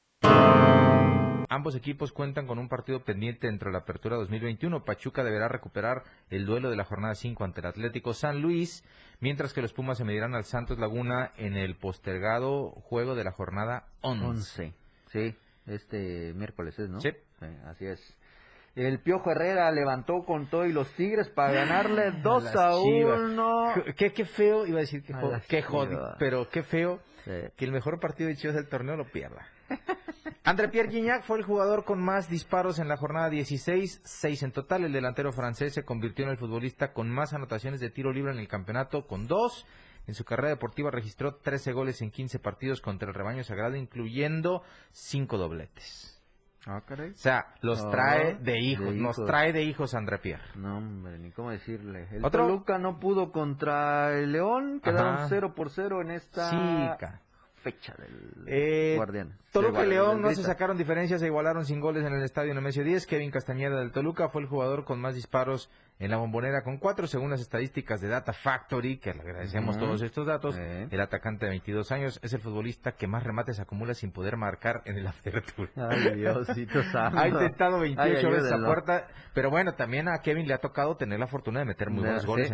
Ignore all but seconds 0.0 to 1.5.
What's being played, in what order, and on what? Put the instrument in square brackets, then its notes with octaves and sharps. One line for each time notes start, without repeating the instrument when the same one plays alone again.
[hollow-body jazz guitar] G2 D#3 C6 [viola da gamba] C3 [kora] G#3 A3 B3